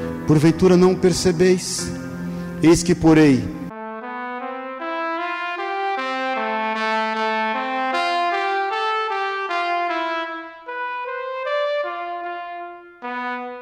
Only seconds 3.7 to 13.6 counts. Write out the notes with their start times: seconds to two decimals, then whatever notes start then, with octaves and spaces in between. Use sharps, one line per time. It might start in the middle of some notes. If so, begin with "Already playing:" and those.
Already playing: A3
4.02 B3
4.40 C4
4.80 E4
5.18 F4
5.58 G4
5.97 C4
6.36 A3
6.75 A3
7.15 A3
7.54 C4
7.93 F4
8.32 G4
8.71 A4
9.10 G4
9.49 F4
9.89 E4
10.68 B4
11.07 C5
11.46 D5
11.84 F4
12.24 F4
13.02 B3